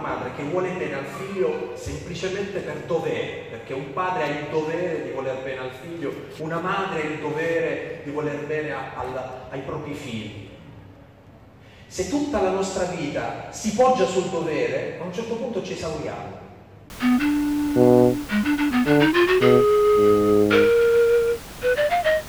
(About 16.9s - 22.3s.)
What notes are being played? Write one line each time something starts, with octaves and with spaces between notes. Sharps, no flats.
B3
D4
B2
G#3
D4
D4
B3
D3 D4
D#4
F4
F#4
B2 G#4
G#2
A#4
B4
D5
F5
D#5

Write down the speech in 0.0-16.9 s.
madre che vuole bene al figlio semplicemente per dovere, perché un padre ha il dovere di voler bene al figlio, una madre ha il dovere di voler bene a, a, ai propri figli. Se tutta la nostra vita si poggia sul dovere, a un certo punto ci esauriamo.